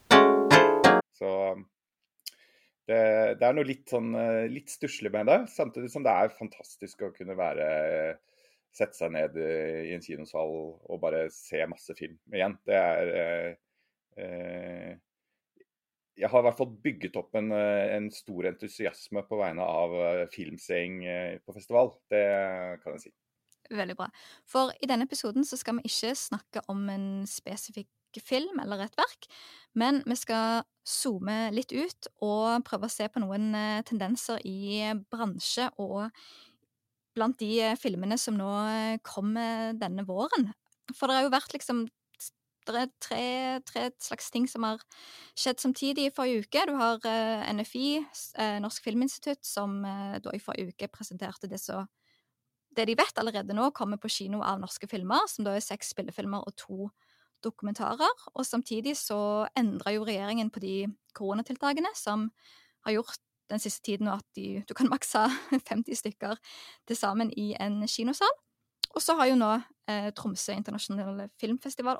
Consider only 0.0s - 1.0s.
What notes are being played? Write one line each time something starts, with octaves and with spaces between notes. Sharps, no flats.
G#3 A3 C#4 F#4 D5 F#5
D4 E4 F4 G#4 A4 C5
F#3 A#3 D#4 G#4